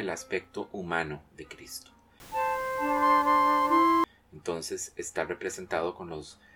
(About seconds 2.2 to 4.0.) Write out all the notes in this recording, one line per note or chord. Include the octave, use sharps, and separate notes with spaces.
C5 A5
D4 A5
B5
C6
C5 C6
E4 C6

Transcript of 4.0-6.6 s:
Entonces está representado con los